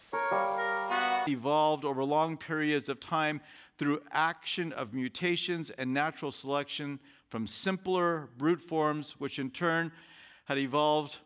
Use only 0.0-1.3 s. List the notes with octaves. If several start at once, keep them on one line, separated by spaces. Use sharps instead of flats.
A#4 C#5
G3 F5
A#4
B3 F#4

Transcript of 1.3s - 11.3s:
evolved over long periods of time through action of mutations and natural selection from simpler brute forms, which in turn had evolved